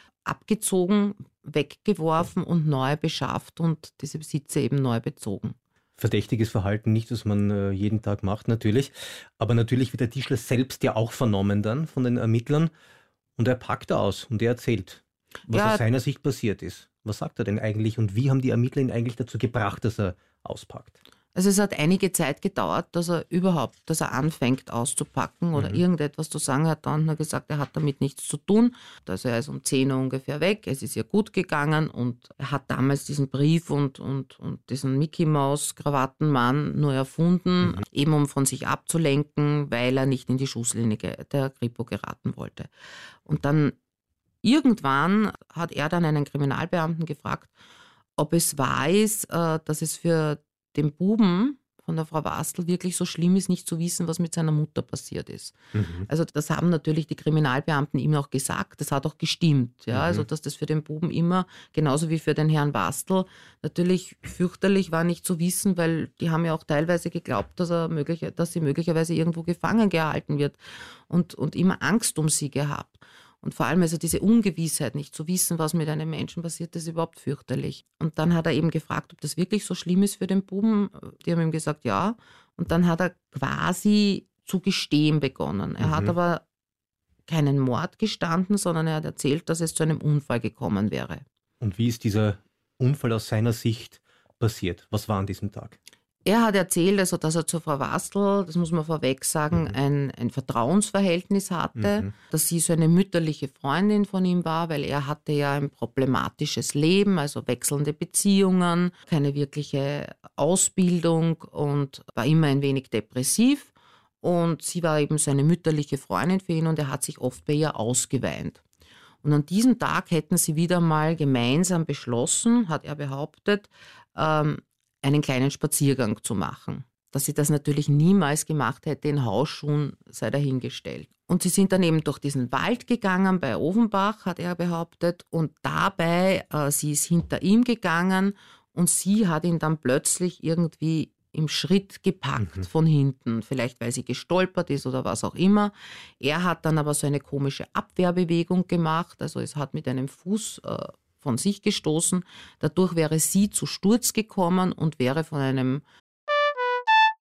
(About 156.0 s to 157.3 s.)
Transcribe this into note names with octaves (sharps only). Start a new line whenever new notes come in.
D5
B4
A5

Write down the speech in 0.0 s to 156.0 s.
abgezogen, weggeworfen und neu beschafft und diese Sitze eben neu bezogen verdächtiges Verhalten nicht, was man äh, jeden Tag macht natürlich. Aber natürlich wird der Tischler selbst ja auch vernommen dann von den Ermittlern und er packt aus und er erzählt, was ja. aus seiner Sicht passiert ist. Was sagt er denn eigentlich und wie haben die Ermittler ihn eigentlich dazu gebracht, dass er auspackt? Also es hat einige Zeit gedauert, dass er überhaupt, dass er anfängt auszupacken oder mhm. irgendetwas zu sagen. Er hat dann gesagt, er hat damit nichts zu tun. Also er ist um 10 Uhr ungefähr weg. Es ist ihr gut gegangen und er hat damals diesen Brief und, und, und diesen Mickey Maus Krawattenmann nur erfunden, mhm. eben um von sich abzulenken, weil er nicht in die Schusslinie der Kripo geraten wollte. Und dann irgendwann hat er dann einen Kriminalbeamten gefragt, ob es wahr ist, äh, dass es für dem Buben von der Frau Wastel wirklich so schlimm ist, nicht zu wissen, was mit seiner Mutter passiert ist. Mhm. Also das haben natürlich die Kriminalbeamten ihm auch gesagt, das hat auch gestimmt. Ja? Mhm. Also dass das für den Buben immer, genauso wie für den Herrn Wastel, natürlich fürchterlich war, nicht zu wissen, weil die haben ja auch teilweise geglaubt, dass, er möglich, dass sie möglicherweise irgendwo gefangen gehalten wird und, und immer Angst um sie gehabt. Und vor allem also diese Ungewissheit, nicht zu wissen, was mit einem Menschen passiert, ist überhaupt fürchterlich. Und dann hat er eben gefragt, ob das wirklich so schlimm ist für den Buben. Die haben ihm gesagt, ja. Und dann hat er quasi zu gestehen begonnen. Er mhm. hat aber keinen Mord gestanden, sondern er hat erzählt, dass es zu einem Unfall gekommen wäre. Und wie ist dieser Unfall aus seiner Sicht passiert? Was war an diesem Tag? Er hat erzählt, also, dass er zur Frau Wastel, das muss man vorweg sagen, mhm. ein, ein Vertrauensverhältnis hatte, mhm. dass sie so eine mütterliche Freundin von ihm war, weil er hatte ja ein problematisches Leben, also wechselnde Beziehungen, keine wirkliche Ausbildung und war immer ein wenig depressiv. Und sie war eben seine mütterliche Freundin für ihn und er hat sich oft bei ihr ausgeweint. Und an diesem Tag hätten sie wieder mal gemeinsam beschlossen, hat er behauptet, ähm, einen kleinen Spaziergang zu machen. Dass sie das natürlich niemals gemacht hätte in Hausschuhen, sei dahingestellt. Und sie sind dann eben durch diesen Wald gegangen bei Ofenbach, hat er behauptet, und dabei, äh, sie ist hinter ihm gegangen und sie hat ihn dann plötzlich irgendwie im Schritt gepackt mhm. von hinten, vielleicht weil sie gestolpert ist oder was auch immer. Er hat dann aber so eine komische Abwehrbewegung gemacht, also es hat mit einem Fuß äh, von sich gestoßen. Dadurch wäre sie zu Sturz gekommen und wäre von einem